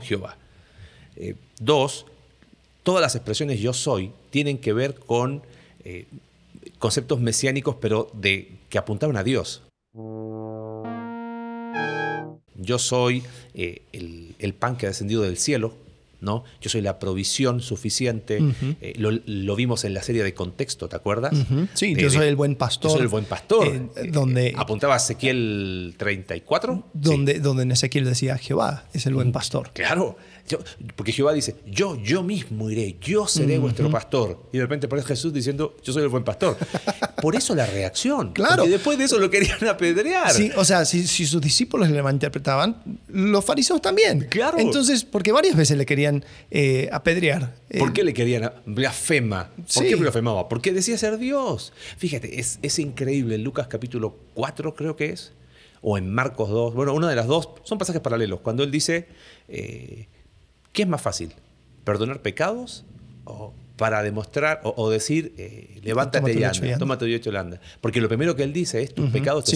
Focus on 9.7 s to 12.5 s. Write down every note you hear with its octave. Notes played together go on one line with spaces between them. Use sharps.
A2
A#3
A#2 D#3 A4 G5 G#5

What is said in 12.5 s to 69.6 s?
Yo soy eh, el, el pan que ha descendido del cielo, ¿no? Yo soy la provisión suficiente. Eh, lo, lo vimos en la serie de Contexto, ¿te acuerdas? Sí, De- yo soy el buen pastor. Yo soy el buen pastor. Eh, Eh, donde- apuntaba a Ezequiel 34. Donde, donde en Ezequiel decía Jehová es el buen pastor. Claro, porque Jehová dice, yo, yo mismo iré, yo seré vuestro pastor. Y de repente aparece Jesús diciendo, yo soy el buen pastor. Por eso la reacción. Claro. Porque después de eso lo querían apedrear. Sí, o sea, si, si sus discípulos le malinterpretaban, los fariseos también. Claro. Entonces, porque varias veces le querían eh, apedrear. ¿Por Eh, qué le querían? Blasfema. ¿Por Sí. qué blasfemaba? Porque decía ser Dios. Fíjate, es, es increíble. En Lucas capítulo 4 creo que es, o en Marcos 2, bueno, una de las dos, son pasajes paralelos. Cuando él dice, eh, ¿qué es más fácil? ¿Perdonar pecados o para demostrar o, o decir, eh, levántate y anda, lecho y anda? Porque lo primero que él dice es, tus pecados te sí.